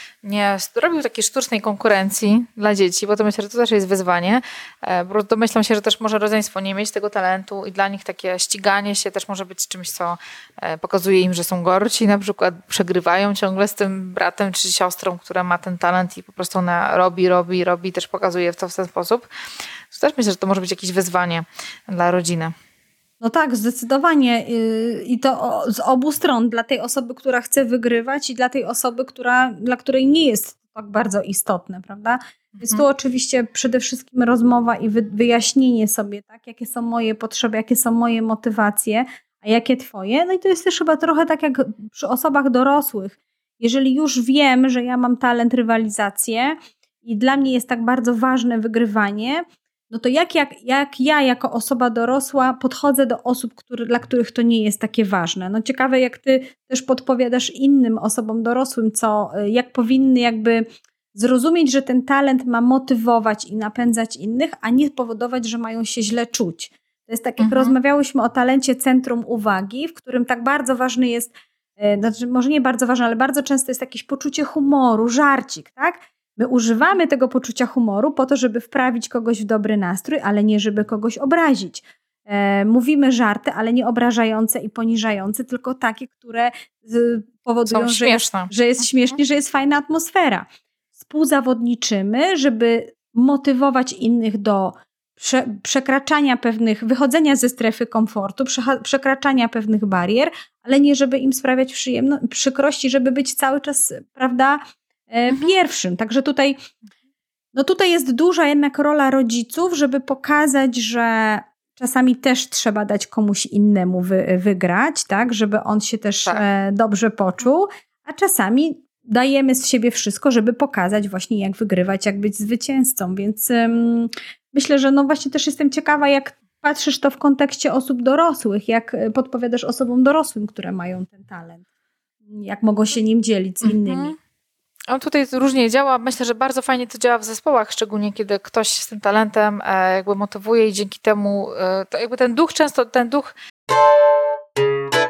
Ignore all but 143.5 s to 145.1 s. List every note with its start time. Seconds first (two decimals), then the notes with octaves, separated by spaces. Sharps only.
143.69 A4 C5 D5
144.57 C#3
144.92 D4 E4 A4 B4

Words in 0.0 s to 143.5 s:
nie robił takiej sztucznej konkurencji dla dzieci, bo to myślę, że to też jest wyzwanie. E, bo domyślam się, że też może rodzeństwo nie mieć tego talentu i dla nich takie ściganie się też może być czymś, co e, pokazuje im, że są gorsi, na przykład przegrywają ciągle z tym bratem czy siostrą, która ma ten talent i po prostu ona robi, robi, robi, też pokazuje to w ten sposób. To też myślę, że to może być jakieś wyzwanie dla rodziny. No tak, zdecydowanie. Y, I to z obu stron. Dla tej osoby, która chce wygrywać i dla tej osoby, która, dla której nie jest tak bardzo istotne, prawda? Więc tu mhm. oczywiście przede wszystkim rozmowa i wyjaśnienie sobie, tak, jakie są moje potrzeby, jakie są moje motywacje, a jakie twoje. No i to jest też chyba trochę tak jak przy osobach dorosłych. Jeżeli już wiem, że ja mam talent rywalizację i dla mnie jest tak bardzo ważne wygrywanie, no to jak, jak, jak ja jako osoba dorosła podchodzę do osób, który, dla których to nie jest takie ważne. No ciekawe, jak ty też podpowiadasz innym osobom dorosłym, co, jak powinny jakby zrozumieć, że ten talent ma motywować i napędzać innych, a nie powodować, że mają się źle czuć. To jest tak, jak mhm. rozmawiałyśmy o talencie centrum uwagi, w którym tak bardzo ważny jest, e, znaczy może nie bardzo ważne, ale bardzo często jest jakieś poczucie humoru, żarcik, tak? My używamy tego poczucia humoru po to, żeby wprawić kogoś w dobry nastrój, ale nie żeby kogoś obrazić. E, mówimy żarty, ale nie obrażające i poniżające, tylko takie, które powodują, że jest, że jest śmiesznie, że jest fajna atmosfera. Współzawodniczymy, żeby motywować innych do prze, przekraczania pewnych, wychodzenia ze strefy komfortu, prze, przekraczania pewnych barier, ale nie żeby im sprawiać przyjemno, przykrości, żeby być cały czas, prawda. Pierwszym. Także tutaj, no tutaj jest duża jednak rola rodziców, żeby pokazać, że czasami też trzeba dać komuś innemu wy, wygrać, tak, żeby on się też tak. E, dobrze poczuł, a czasami dajemy z siebie wszystko, żeby pokazać właśnie jak wygrywać, jak być zwycięzcą, więc um, myślę, że no właśnie też jestem ciekawa, jak patrzysz to w kontekście osób dorosłych, jak e, podpowiadasz osobom dorosłym, które mają ten talent, jak mogą się nim dzielić z innymi. Mhm. On tutaj różnie działa. Myślę, że bardzo fajnie to działa w zespołach, szczególnie kiedy ktoś z tym talentem e, jakby motywuje i dzięki temu e, to jakby ten duch często, ten duch